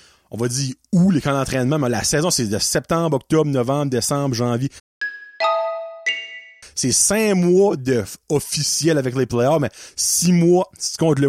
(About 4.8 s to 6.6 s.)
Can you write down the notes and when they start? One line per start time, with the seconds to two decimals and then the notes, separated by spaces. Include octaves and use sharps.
5.01 G#6
5.40 E5 G#5 A5 D#6
6.06 B6 C#7 F7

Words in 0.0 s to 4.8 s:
on va dire, où les camps d'entraînement, mais la saison, c'est de septembre, octobre, novembre, décembre, janvier.